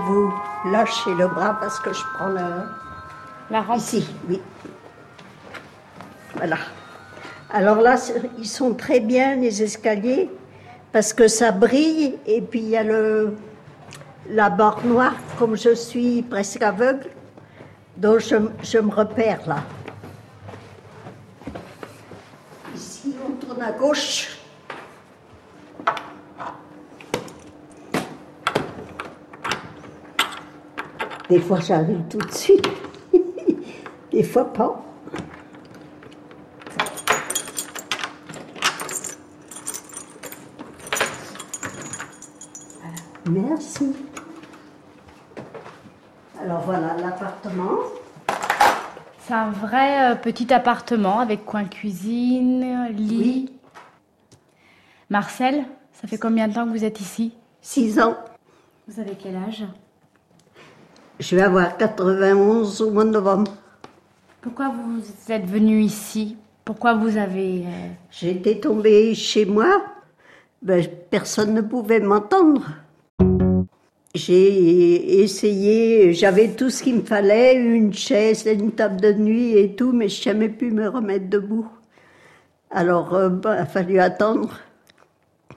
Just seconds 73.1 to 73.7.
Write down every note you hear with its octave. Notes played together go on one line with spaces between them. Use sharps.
C#2 F#2 F#3
F#2 F#3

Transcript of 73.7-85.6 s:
J'ai essayé, j'avais tout ce qu'il me fallait, une chaise, une table de nuit et tout, mais je n'ai jamais pu me remettre debout. Alors, euh, bah, il a fallu attendre